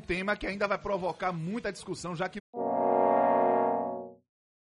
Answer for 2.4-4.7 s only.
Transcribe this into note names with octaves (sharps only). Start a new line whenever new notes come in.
F#2 B2 A#3 C#4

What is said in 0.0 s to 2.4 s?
tema que ainda vai provocar muita discussão, já que